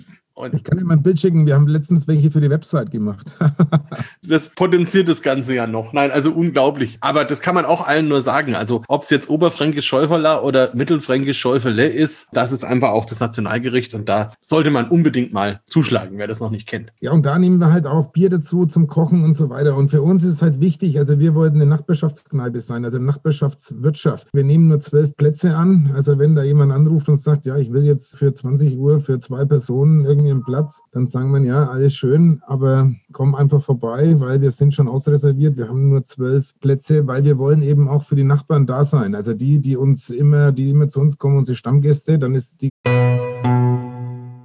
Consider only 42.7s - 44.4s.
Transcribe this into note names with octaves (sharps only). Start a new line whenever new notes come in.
B2 B4
B2